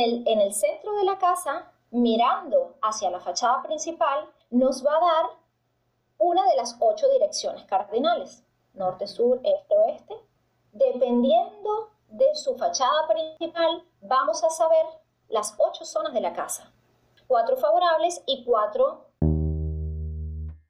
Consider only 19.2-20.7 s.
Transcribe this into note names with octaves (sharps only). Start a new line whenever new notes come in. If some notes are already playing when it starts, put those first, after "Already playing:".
D#2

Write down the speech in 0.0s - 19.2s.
el, en el centro de la casa, mirando hacia la fachada principal, nos va a dar una de las ocho direcciones cardinales, norte, sur, este, oeste. Dependiendo de su fachada principal, vamos a saber las ocho zonas de la casa. Cuatro favorables y cuatro